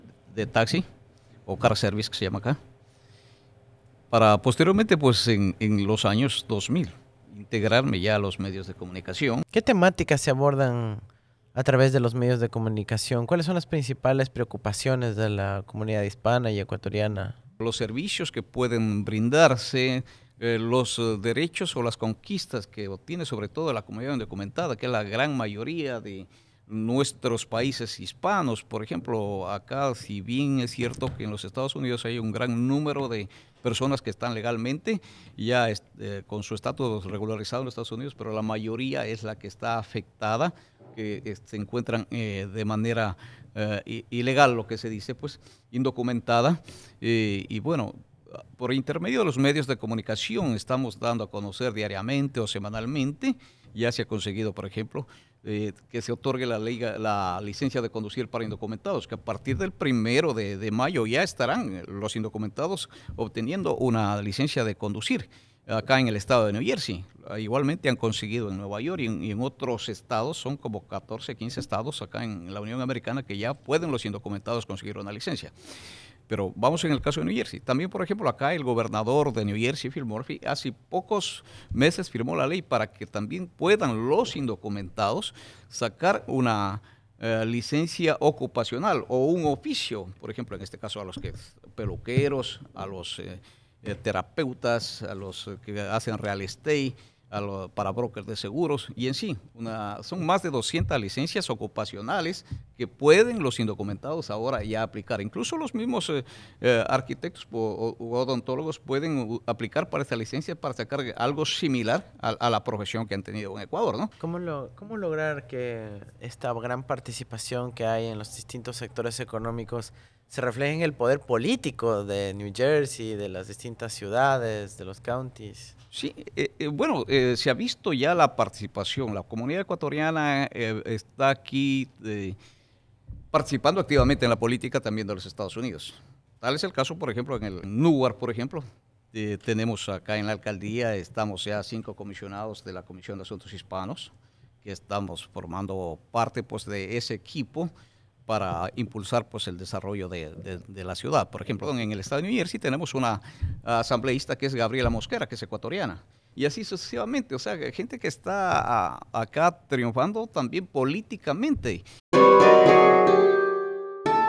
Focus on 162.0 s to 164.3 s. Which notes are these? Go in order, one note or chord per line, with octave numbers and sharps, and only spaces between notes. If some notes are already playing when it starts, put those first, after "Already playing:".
G3 C4 B4 C#5
F#3 A#4 D5 D#5
F#3 G#4 C#5
G4
A4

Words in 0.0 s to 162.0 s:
de taxi o car service que se llama acá, para posteriormente, pues en, en, los años 2000, integrarme ya a los medios de comunicación. ¿Qué temáticas se abordan a través de los medios de comunicación? ¿Cuáles son las principales preocupaciones de la comunidad hispana y ecuatoriana? los servicios que pueden brindarse, eh, los eh, derechos o las conquistas que obtiene sobre todo la comunidad indocumentada, que es la gran mayoría de nuestros países hispanos. Por ejemplo, acá, si bien es cierto que en los Estados Unidos hay un gran número de personas que están legalmente ya eh, con su estatus regularizado en los Estados Unidos, pero la mayoría es la que está afectada, que se encuentran de manera ilegal, lo que se dice, pues indocumentada. y bueno, por intermedio de los medios de comunicación estamos dando a conocer diariamente o semanalmente. Ya se ha conseguido, por ejemplo, eh, que se otorgue la, ley, la licencia de conducir para indocumentados, que a partir del primero de, mayo ya estarán los indocumentados obteniendo una licencia de conducir acá en el estado de New Jersey. Igualmente han conseguido en Nueva York y en, y en, otros estados, son como 14, 15 estados acá en la Unión Americana que ya pueden los indocumentados conseguir una licencia. Pero vamos en el caso de New Jersey. También, por ejemplo, acá el gobernador de New Jersey, Phil Murphy, hace pocos meses firmó la ley para que también puedan los indocumentados sacar una eh, licencia ocupacional o un oficio, por ejemplo, en este caso a los que peluqueros, a los eh, eh, terapeutas, a los que hacen real estate, para brokers de seguros y en sí, una, son más de 200 licencias ocupacionales que pueden los indocumentados ahora ya aplicar. Incluso los mismos eh, eh, arquitectos o, odontólogos pueden aplicar para esta licencia para sacar algo similar a, la profesión que han tenido en Ecuador. ¿no? ¿Cómo, ¿Cómo lograr que esta gran participación que hay en los distintos sectores económicos se refleje en el poder político de New Jersey, de las distintas ciudades, de los counties? Sí, eh, eh, bueno, eh, se ha visto ya la participación. La comunidad ecuatoriana está aquí participando activamente en la política también de los Estados Unidos. Tal es el caso, por ejemplo, en el Newark, por ejemplo. tenemos acá en la alcaldía, estamos ya cinco comisionados de la Comisión de Asuntos Hispanos, que estamos formando parte pues, de ese equipo para impulsar pues el desarrollo de, la ciudad. Por ejemplo, en el estado de New Jersey tenemos una asambleísta que es Gabriela Mosquera, que es ecuatoriana. Y así sucesivamente, o sea, gente que está acá triunfando también políticamente.